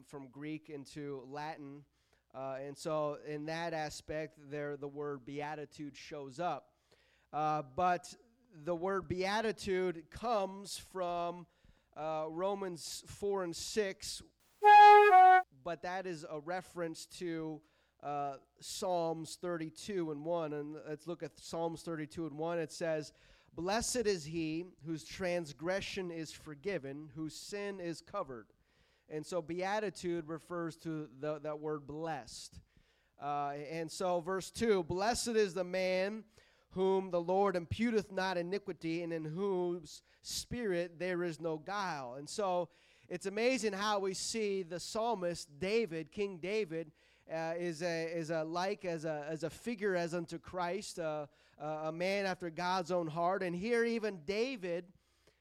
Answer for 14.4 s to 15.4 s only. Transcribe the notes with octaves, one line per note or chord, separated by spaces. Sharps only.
G#4
F#4